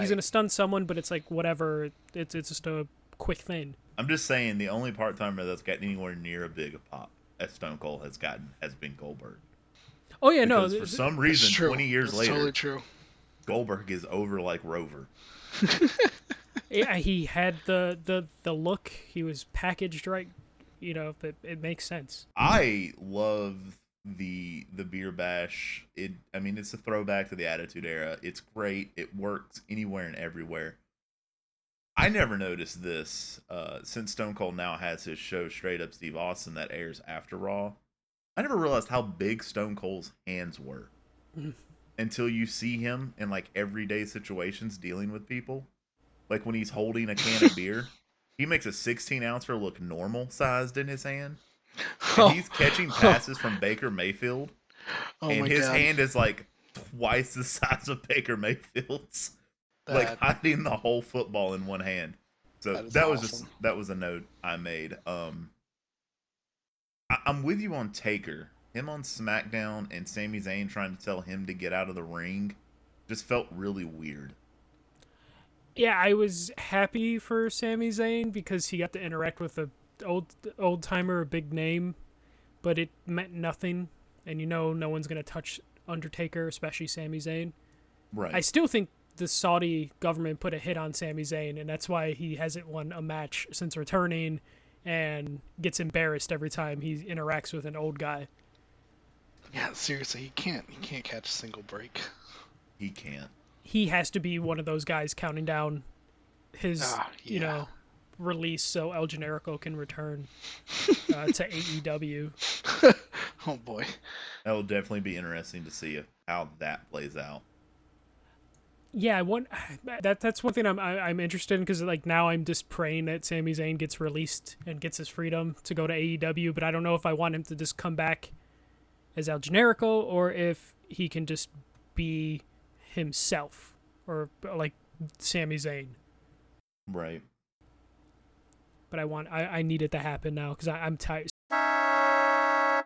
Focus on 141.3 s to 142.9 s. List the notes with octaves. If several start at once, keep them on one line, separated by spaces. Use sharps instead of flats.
C#4 D#4 C#5 E5